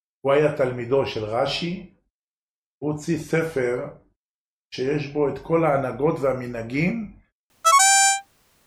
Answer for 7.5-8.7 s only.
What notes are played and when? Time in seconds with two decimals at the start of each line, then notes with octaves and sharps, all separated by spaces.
7.66 E5
7.72 C#6
7.79 G5